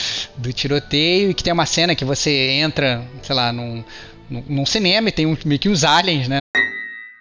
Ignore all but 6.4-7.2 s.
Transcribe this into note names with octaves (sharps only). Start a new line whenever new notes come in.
A#6 B6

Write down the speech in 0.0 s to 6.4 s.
do tiroteio, e que tem uma cena que você entra, sei lá, num num cinema e tem um, meio que uns aliens, né?